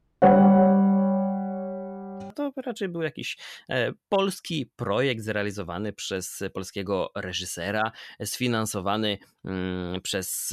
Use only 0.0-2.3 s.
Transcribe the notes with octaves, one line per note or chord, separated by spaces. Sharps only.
G3 C#5 F#5